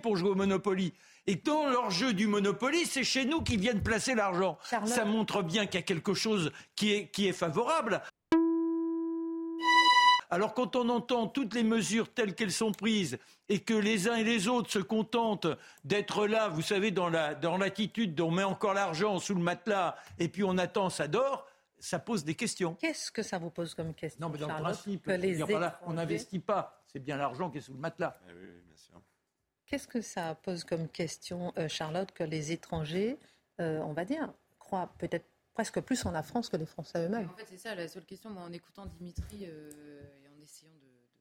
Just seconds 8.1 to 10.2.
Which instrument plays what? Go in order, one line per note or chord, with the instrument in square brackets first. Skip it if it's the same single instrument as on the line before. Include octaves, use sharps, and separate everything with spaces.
[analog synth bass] E4
[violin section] B5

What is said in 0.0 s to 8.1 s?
pour jouer au Monopoly. Et dans leur jeu du Monopoly, c'est chez nous qu'ils viennent placer l'argent. Ça montre bien qu'il y a quelque chose qui est, qui est favorable.